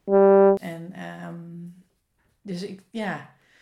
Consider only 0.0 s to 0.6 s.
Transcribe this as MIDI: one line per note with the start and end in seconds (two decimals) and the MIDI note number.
0.10 0.52 55